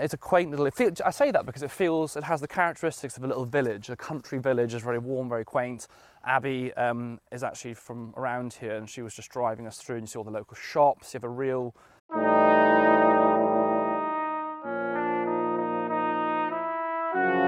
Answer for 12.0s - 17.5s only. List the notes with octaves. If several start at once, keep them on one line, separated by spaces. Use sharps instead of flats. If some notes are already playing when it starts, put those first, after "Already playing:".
A2 E3 G3 D#4
D#4
A#2 F3 C#4
D4
D#4
D#4
D#4
E4
F#2 C#3 F3 F#4